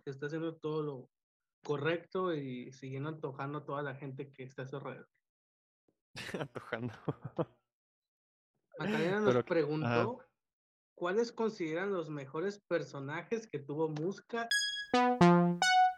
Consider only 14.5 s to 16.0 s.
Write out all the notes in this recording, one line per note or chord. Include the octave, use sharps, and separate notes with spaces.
G#6
B3
F3
F#5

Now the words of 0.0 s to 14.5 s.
que esté haciendo todo lo correcto y siguiendo antojando a toda la gente que está a su alrededor. Antojando. Macarena nos Pero- preguntó cuáles consideran los mejores personajes que tuvo Musca